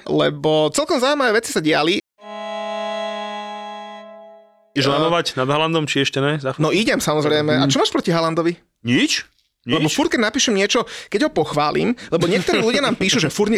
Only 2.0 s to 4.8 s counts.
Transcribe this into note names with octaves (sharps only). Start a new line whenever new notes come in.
G#3 E5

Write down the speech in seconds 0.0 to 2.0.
lebo celkom zaujímavé veci sa diali.